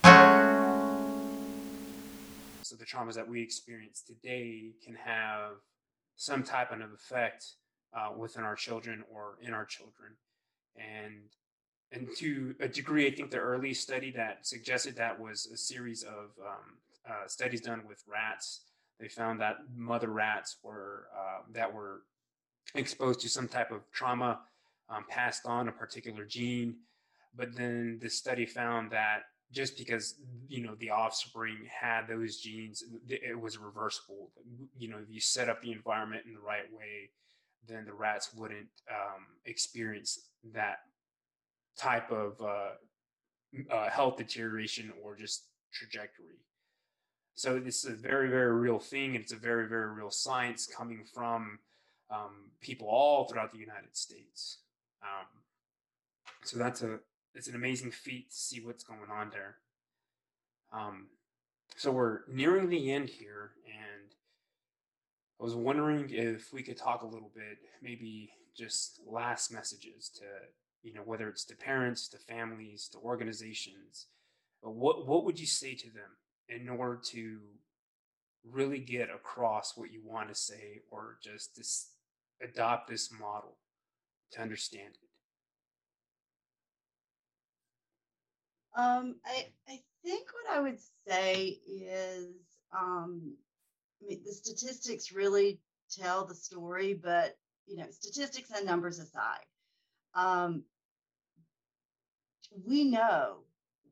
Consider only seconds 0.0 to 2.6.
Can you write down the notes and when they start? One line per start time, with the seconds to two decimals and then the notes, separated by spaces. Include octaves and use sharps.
0.04 G#3 A3 C#4 F#4